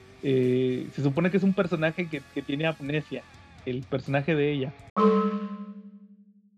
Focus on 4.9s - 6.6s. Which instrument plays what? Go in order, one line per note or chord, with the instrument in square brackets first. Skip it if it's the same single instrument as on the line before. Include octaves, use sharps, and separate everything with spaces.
[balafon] G3 G#3 A4 C6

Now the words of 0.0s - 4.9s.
eh, se supone que es un personaje que, que tiene amnesia, el personaje de ella.